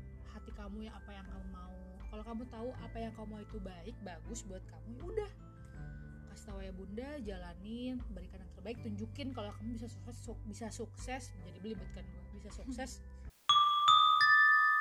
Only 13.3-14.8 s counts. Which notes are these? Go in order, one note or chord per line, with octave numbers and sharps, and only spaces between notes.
D6
D#6
A6